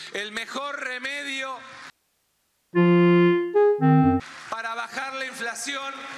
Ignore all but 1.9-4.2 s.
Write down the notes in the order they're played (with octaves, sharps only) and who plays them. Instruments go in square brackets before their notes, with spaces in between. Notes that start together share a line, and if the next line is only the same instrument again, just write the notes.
[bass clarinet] F3 [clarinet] F4
[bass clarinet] G#4
[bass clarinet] D#3 [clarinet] C4
[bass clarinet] F#2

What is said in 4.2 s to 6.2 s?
para bajar la inflación